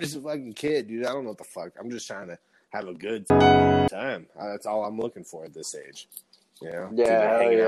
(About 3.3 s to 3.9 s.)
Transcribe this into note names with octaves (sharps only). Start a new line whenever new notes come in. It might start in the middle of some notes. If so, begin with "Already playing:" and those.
Already playing: F#2 C#3 B3 D#4 G#4
F#5